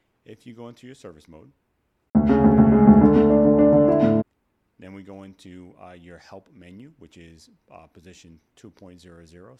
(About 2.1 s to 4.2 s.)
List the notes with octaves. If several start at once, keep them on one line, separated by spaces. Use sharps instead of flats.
D2
C#3
D2
D2
G#3
D2
D3
A3
D4
D3
D4
D3
E4
A2